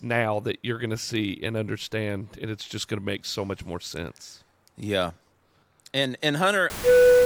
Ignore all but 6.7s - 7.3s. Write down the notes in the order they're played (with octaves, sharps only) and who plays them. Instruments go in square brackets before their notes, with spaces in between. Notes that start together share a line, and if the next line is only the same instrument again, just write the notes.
[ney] B4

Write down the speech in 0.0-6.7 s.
now that you're going to see and understand and it's just going to make so much more sense. Yeah. And and Hunter,